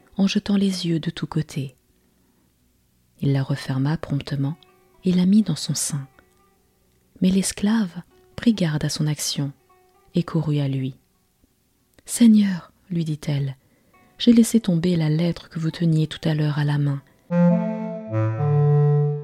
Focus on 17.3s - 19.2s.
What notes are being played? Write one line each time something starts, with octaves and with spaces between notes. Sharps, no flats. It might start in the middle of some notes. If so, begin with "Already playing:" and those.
F3
A3
A2
D3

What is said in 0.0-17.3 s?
en jetant les yeux de tous côtés. Il la referma promptement et la mit dans son sein. Mais l'esclave prit garde à son action et courut à lui. Seigneur, lui dit-elle, j'ai laissé tomber la lettre que vous teniez tout à l'heure à la main.